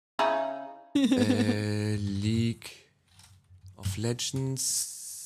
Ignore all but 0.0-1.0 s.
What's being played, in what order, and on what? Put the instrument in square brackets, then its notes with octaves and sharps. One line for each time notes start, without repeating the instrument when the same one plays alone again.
[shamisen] C#3 D#4 E4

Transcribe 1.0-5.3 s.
äh, League of Legends.